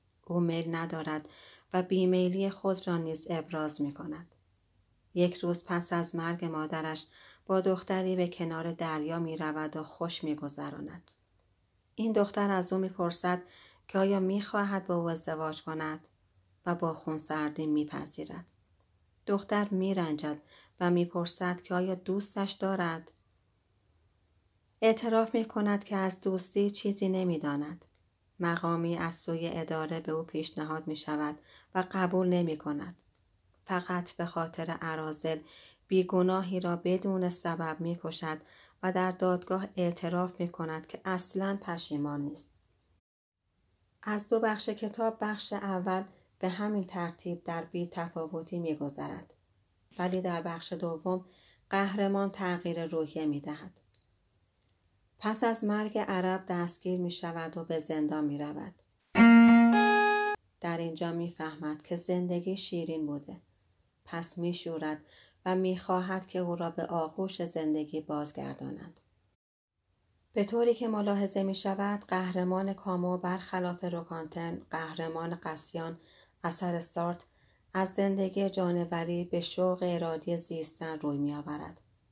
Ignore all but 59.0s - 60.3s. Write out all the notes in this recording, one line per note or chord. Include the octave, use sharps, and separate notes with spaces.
A#3
G#4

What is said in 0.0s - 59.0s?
او میل ندارد و بیمیلی خود را نیز ابراز می کند. یک روز پس از مرگ مادرش با دختری به کنار دریا می رود و خوش می گذراند. این دختر از او می‌پرسد که آیا می‌خواهد با او ازدواج کند و با خونسردی میپذیرد دختر میرنجد و می‌پرسد که آیا دوستش دارد؟ اعتراف می کند که از دوستی چیزی نمی‌داند. مقامی از سوی اداره به او پیشنهاد می شود و قبول نمی کند فقط به خاطر عرازل بیگناهی را بدون سبب می کشد و در دادگاه اعتراف می کند که اصلا پشیمان نیست. از دو بخش کتاب بخش اول به همین ترتیب در بی تفاوتی می گذرد. ولی در بخش دوم قهرمان تغییر روحیه می دهد. پس از مرگ عرب دستگیر می شود و به زندان می رود.